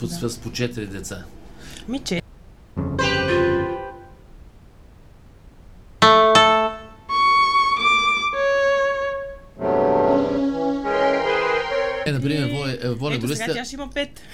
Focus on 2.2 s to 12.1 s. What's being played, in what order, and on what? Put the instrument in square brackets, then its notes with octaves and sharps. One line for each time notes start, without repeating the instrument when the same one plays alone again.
[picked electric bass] G1 F2 C#3
[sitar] G4 B4 C5
[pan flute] F4
[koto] A3
A4
[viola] C#6
D6
C#5
[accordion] E2 G2 C3 [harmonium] F#3 A3
[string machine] C#4
[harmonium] E3
[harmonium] E3 [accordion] G#3 C#4 [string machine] A#4 G5 C6
[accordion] G#4 B4 C5
C4 C#5